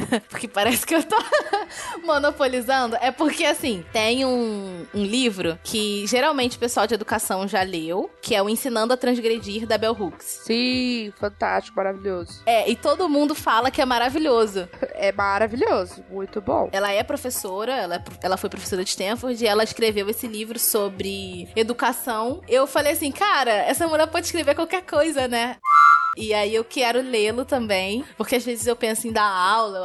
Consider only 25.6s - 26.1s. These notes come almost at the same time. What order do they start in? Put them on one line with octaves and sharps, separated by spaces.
C6 D6 E6 F6